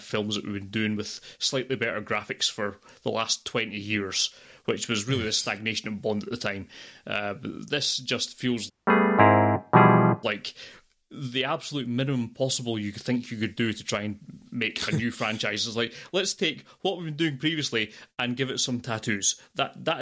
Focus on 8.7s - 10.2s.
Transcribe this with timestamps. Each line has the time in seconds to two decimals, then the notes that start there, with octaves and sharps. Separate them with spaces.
8.87 G3 A3 B3 G#4
9.19 G#2 C4 E4 G#4 A#4
9.73 B2 E3 F3 G3 E4 G#4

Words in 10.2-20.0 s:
like the absolute minimum possible you could think you could do to try and make a new franchise is like let's take what we've been doing previously and give it some tattoos. That that